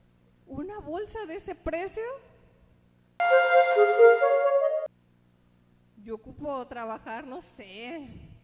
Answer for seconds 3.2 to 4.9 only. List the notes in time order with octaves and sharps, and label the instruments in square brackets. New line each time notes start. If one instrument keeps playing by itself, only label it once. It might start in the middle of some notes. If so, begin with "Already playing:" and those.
Already playing: [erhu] F5
[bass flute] C5
C5
[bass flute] G#4 [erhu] F5
[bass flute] A#4
C#5
C#5
D#5